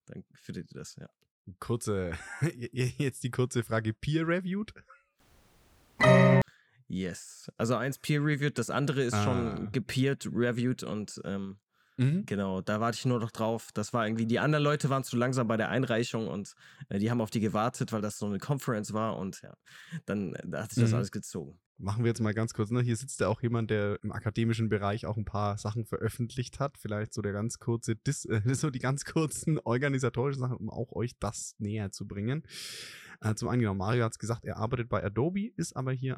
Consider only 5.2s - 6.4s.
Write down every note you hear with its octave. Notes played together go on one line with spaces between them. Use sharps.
C3 F#3 D#5 B6